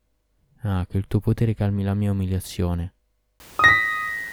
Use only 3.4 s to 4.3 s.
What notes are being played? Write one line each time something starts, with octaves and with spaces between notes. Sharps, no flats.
D#6 A#6 B6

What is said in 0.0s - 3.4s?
Ah, che il tuo potere calmi la mia umiliazione.